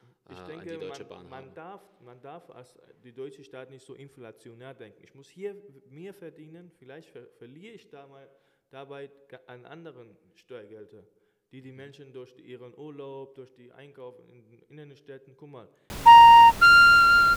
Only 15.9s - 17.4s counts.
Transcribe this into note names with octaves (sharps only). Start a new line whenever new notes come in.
A#5
F6